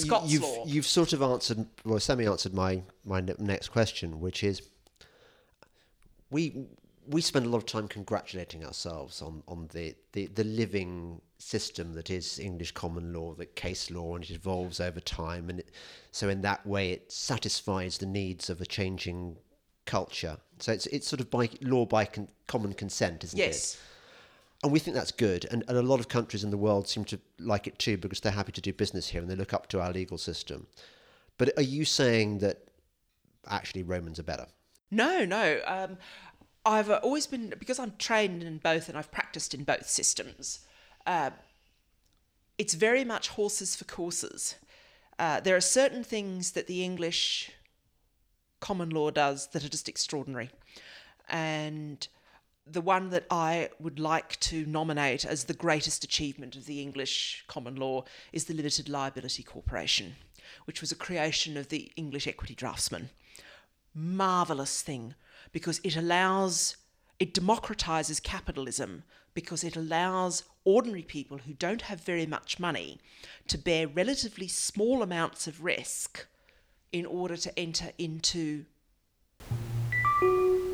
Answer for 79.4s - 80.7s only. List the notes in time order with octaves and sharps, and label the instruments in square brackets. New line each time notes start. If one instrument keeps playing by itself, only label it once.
[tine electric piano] A#2
B6
D6
F#4